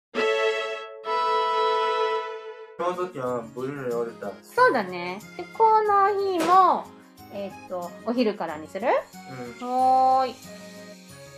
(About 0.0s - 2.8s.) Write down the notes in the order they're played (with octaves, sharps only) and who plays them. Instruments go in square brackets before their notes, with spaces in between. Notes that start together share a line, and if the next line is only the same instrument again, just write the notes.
[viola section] A4 C#5 E5
[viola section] A4 B4 [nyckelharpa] E5 B5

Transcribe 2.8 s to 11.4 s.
の時はブルーのにおれた。そうだね。で、この日も、えーっと、お昼からにする？うん。はーい。